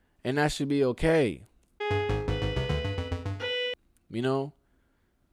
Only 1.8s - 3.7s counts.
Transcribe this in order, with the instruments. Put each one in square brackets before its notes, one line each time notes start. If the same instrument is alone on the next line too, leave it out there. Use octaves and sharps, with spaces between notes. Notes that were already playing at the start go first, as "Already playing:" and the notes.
Already playing: [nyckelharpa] G#4
[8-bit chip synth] G2
G#1 G#2
[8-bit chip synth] G#1 G#2 [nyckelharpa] B4
[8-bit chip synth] G#1 G#2
C2 C3
D2 D3
G2
F2
F2
G2
[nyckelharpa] B4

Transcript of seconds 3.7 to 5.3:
You know.